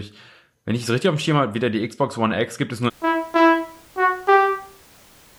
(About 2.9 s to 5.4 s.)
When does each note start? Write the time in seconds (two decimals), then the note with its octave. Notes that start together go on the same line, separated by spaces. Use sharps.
3.03 E4
3.34 E4
3.97 F#4
4.28 G4